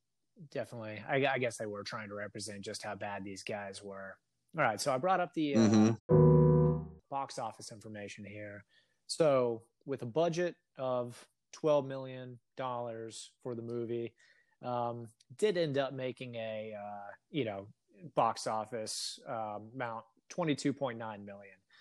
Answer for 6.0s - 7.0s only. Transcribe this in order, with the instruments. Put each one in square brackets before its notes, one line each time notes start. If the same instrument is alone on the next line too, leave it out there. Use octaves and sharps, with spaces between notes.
[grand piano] D#2 F#3 B3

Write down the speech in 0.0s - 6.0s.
definitely. I, I, guess they were trying to represent just how bad these guys were. All right, so I brought up the uh, mm-hmm.